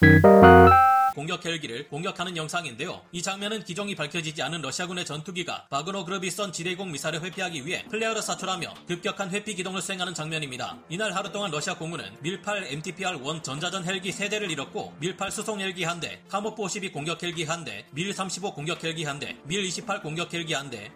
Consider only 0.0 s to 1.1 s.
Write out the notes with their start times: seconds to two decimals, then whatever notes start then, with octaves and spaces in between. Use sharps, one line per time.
0.02 F#2 D#3 G#6 B6
0.24 G3 A#4 D#5 F5
0.42 F2 F#4 A#4 F5 D#6 F#6
0.67 G5 E6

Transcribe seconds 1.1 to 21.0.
공격 헬기를 공격하는 영상인데요. 이 장면은 기종이 밝혀지지 않은 러시아군의 전투기가 바그너 그룹이 쏜 지대공 미사일을 회피하기 위해 플레어를 사출하며 급격한 회피 기동을 수행하는 장면입니다. 이날 하루 동안 러시아 공군은 밀8 MTPR-1 전자전 헬기 3대를 잃었고 밀8 수송 헬기 1대, 카모프 12 공격 헬기 1대, 밀 35 공격 헬기 1대, 밀 28 공격 헬기 1대,